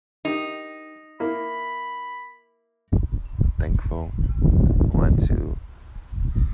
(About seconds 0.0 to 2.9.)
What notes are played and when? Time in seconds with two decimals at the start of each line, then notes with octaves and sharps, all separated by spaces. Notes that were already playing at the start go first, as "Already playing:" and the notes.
0.25 D#3 D#4 G4
1.20 A#3 E4 A#4 B5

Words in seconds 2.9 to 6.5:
thankful. I want to